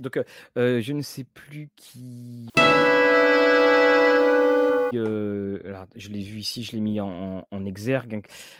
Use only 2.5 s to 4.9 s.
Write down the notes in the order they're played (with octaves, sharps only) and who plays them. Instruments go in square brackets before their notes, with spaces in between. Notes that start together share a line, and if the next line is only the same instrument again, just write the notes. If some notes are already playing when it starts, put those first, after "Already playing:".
[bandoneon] C#4 D4 [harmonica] E4 [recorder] B4 [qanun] E5